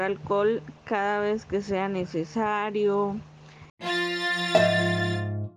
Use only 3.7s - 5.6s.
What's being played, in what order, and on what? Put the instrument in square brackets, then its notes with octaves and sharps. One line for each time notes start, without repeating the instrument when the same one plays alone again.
[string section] F3 F4 A6
[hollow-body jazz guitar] G#2 E5